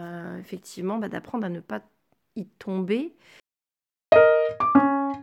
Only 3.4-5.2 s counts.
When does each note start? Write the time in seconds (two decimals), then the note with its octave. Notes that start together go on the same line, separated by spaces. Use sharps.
4.12 A#4 D#5
4.60 D6
4.75 C#4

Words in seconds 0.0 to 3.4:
effectivement bah, d'apprendre à ne pas y tomber.